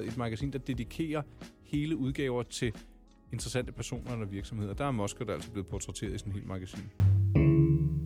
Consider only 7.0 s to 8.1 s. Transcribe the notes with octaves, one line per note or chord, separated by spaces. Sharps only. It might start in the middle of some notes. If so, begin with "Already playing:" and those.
Already playing: G2 E3
D2 C#3 E3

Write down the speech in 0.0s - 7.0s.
Et magasin, der dedikerer hele udgaver til interessante personer eller virksomheder. Der er Moskva, der altså blevet portrætteret i sådan et helt magasin.